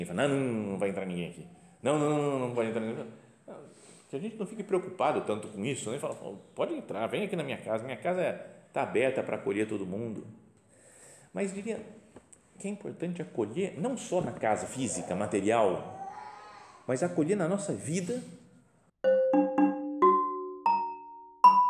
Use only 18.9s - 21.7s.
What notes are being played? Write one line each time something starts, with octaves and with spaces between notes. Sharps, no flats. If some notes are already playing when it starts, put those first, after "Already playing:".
C5
D4
D4
F#4
A#5
B5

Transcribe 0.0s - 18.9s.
Fala, não, não, não vai entrar ninguém aqui. Não, não, não, não vai entrar ninguém que a gente não fique preocupado tanto com isso, né? Fala, pode entrar, vem aqui na minha casa, minha casa está aberta para acolher todo mundo. Mas diria que é importante acolher não só na casa física, material, mas acolher na nossa vida